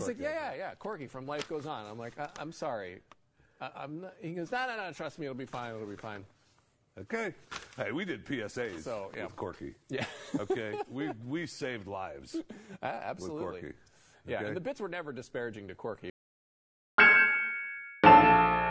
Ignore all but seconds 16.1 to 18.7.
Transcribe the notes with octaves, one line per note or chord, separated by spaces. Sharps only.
F6 G6 G#6 C#7 E7
A#1 A4 F5 A5 E7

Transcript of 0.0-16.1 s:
He's like, yeah, yeah, yeah, Corky from Life Goes On. I'm like, I- I'm sorry. I- I'm not. He goes, no, no, no, trust me, it'll be fine, it'll be fine. Okay. Hey, we did PSAs So, yeah. with Corky. Yeah. okay. We we saved lives. Uh, absolutely. Corky. Yeah, Okay? and the bits were never disparaging to Corky.